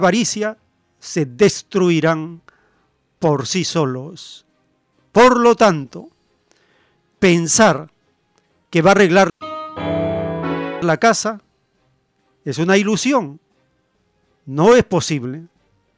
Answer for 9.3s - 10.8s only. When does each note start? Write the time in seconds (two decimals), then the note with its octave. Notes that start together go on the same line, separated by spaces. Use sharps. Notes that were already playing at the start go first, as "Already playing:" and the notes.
9.41 D#4 D#6
9.77 E2 G2 D3 E3
10.42 C#4 F#4 A4 B4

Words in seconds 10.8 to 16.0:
la casa es una ilusión. No es posible.